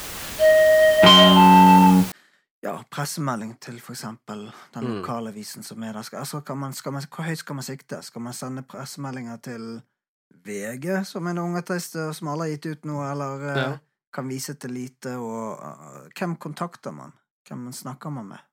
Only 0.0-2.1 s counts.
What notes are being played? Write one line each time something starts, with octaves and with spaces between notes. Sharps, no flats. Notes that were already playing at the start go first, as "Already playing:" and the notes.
D#5
F#2 C6
A5